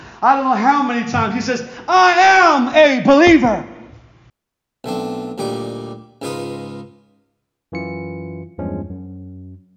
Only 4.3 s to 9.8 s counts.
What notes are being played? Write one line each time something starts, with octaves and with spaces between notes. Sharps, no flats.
B1 A3 C4 D4
D2 A#2 G3 D#4 D6
C#2 G#2 D#4 F4 B4 D#6
F#2 E3 F4 C#7
E2 G2 F3 G#3 C#4
F#2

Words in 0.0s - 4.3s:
I don't know how many times. He says, I am a believer.